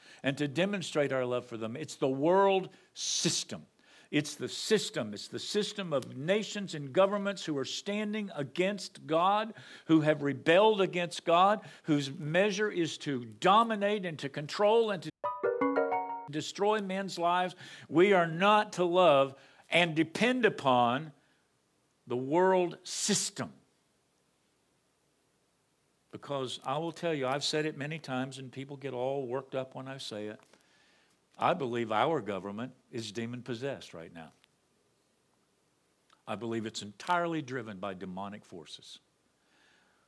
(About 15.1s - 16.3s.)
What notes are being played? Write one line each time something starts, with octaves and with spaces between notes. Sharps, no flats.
D5 B5 D#6
G4 A#4 B4 D5
C#4 B4 B5 C#6 C7
A#4 C#5 D#5 F#5 B5 F6
F#5 A#5 C#7
A#5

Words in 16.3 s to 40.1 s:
destroy men's lives. We are not to love and depend upon the world system. Because I will tell you, I've said it many times, and people get all worked up when I say it. I believe our government is demon possessed right now. I believe it's entirely driven by demonic forces.